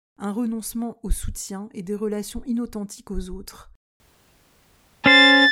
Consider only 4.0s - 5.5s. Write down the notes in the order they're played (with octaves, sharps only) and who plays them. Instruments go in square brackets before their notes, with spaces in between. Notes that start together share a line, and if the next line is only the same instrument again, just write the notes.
[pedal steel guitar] C#4 C5 [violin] A6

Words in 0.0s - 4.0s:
un renoncement au soutien et des relations inauthentiques aux autres.